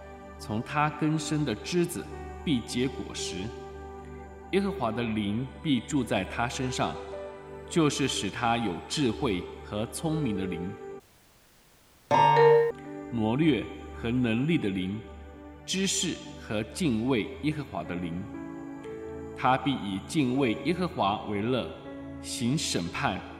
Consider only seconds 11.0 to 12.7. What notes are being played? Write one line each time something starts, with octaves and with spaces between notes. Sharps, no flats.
D3 A#5
A#4